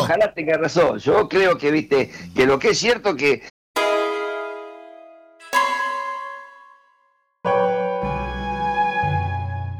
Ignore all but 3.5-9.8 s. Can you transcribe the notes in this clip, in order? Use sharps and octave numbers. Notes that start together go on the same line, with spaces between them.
E4 G#4 D#5 F5
C#5 B5 C6
F#3 B4 C#5 G5
B1 D3 G3 G#5
F#2 B2 D3